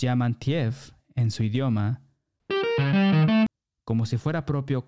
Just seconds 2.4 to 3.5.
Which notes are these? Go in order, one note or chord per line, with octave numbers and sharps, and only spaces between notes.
G4
A#4
C#3
G3
D#3
A3